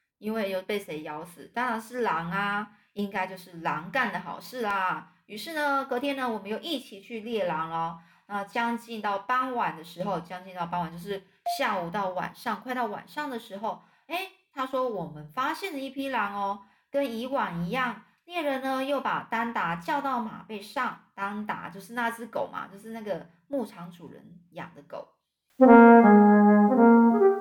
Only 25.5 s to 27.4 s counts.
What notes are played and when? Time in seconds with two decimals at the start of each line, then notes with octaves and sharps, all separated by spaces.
25.60 C4
25.67 A#3
26.03 G#3
26.69 C4
26.76 A#3
27.12 G#4
27.19 G4